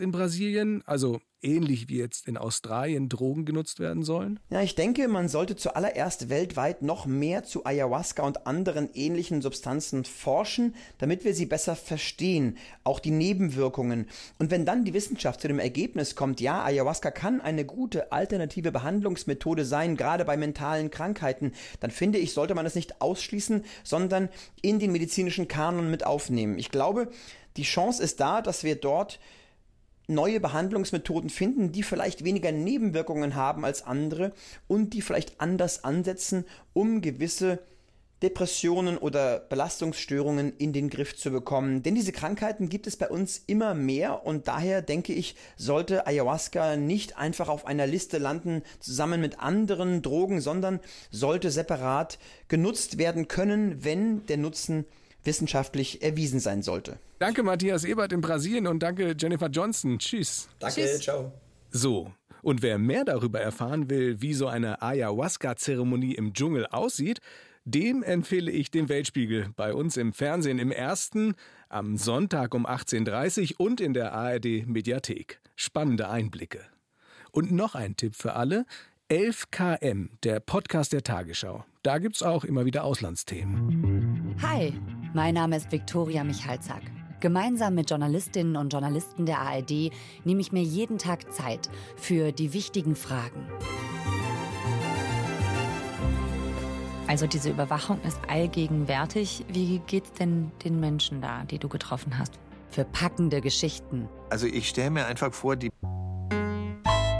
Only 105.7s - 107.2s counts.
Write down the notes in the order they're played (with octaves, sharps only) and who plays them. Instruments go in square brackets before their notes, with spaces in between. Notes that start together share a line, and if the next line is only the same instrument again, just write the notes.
[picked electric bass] F#2
[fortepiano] G#3
[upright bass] G#1 [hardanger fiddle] E5 [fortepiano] A5 B5 C6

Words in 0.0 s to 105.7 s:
in Brasilien? Also ähnlich wie jetzt in Australien Drogen genutzt werden sollen? Ja, ich denke, man sollte zuallererst weltweit noch mehr zu Ayahuasca und anderen ähnlichen Substanzen forschen, damit wir sie besser verstehen, auch die Nebenwirkungen. Und wenn dann die Wissenschaft zu dem Ergebnis kommt, ja, Ayahuasca kann eine gute alternative Behandlungsmethode sein, gerade bei mentalen Krankheiten, dann finde ich, sollte man es nicht ausschließen, sondern in den medizinischen Kanon mit aufnehmen. Ich glaube, die Chance ist da, dass wir dort neue Behandlungsmethoden finden, die vielleicht weniger Nebenwirkungen haben als andere und die vielleicht anders ansetzen, um gewisse Depressionen oder Belastungsstörungen in den Griff zu bekommen. Denn diese Krankheiten gibt es bei uns immer mehr und daher denke ich, sollte Ayahuasca nicht einfach auf einer Liste landen zusammen mit anderen Drogen, sondern sollte separat genutzt werden können, wenn der Nutzen wissenschaftlich erwiesen sein sollte. Danke Matthias Ebert in Brasilien und danke Jennifer Johnson. Tschüss. Danke, Tschüss. ciao. So, und wer mehr darüber erfahren will, wie so eine Ayahuasca-Zeremonie im Dschungel aussieht, dem empfehle ich den Weltspiegel bei uns im Fernsehen im ersten, am Sonntag um 18.30 Uhr und in der ARD Mediathek. Spannende Einblicke. Und noch ein Tipp für alle. 11KM, der Podcast der Tagesschau. Da gibt's auch immer wieder Auslandsthemen. Hi, mein Name ist Viktoria Michalzack. Gemeinsam mit Journalistinnen und Journalisten der ARD nehme ich mir jeden Tag Zeit für die wichtigen Fragen. Also diese Überwachung ist allgegenwärtig. Wie geht's denn den Menschen da, die du getroffen hast? Für packende Geschichten. Also ich stelle mir einfach vor, die